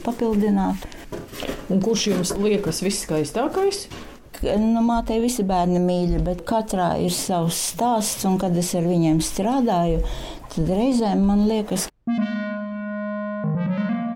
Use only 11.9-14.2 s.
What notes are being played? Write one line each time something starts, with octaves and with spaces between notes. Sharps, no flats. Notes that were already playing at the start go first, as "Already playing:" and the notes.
A#3
G#3
D#3
F3
F#3
G#3
A#3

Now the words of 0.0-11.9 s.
papildināt. Un kurš jums liekas viskaistākais? Nu, mātei visi bērni mīļi, bet katrā ir savs stāsts, un kad es ar viņiem strādāju, tad reizēm man liekas,